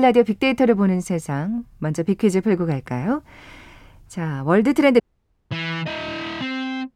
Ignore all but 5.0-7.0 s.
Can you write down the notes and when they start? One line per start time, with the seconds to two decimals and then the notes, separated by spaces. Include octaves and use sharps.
5.51 E3
5.86 E4 D#5
6.41 C4